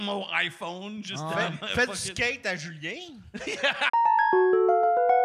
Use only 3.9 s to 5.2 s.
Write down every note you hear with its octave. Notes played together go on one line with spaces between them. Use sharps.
A#5
A5
G#6
F#4
A4
F5
F5
B4
F#5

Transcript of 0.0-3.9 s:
mon iPhone juste. Ah. Fais du skate à Julien.